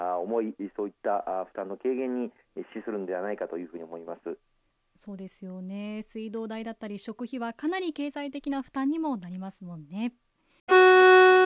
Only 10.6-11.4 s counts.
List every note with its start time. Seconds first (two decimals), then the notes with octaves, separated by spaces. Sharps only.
10.70 F#4